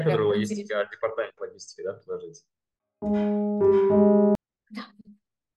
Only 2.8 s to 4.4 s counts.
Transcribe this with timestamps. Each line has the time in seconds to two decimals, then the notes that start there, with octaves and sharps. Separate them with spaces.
3.02 G#3
3.61 G3
3.90 G#3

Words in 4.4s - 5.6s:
Да.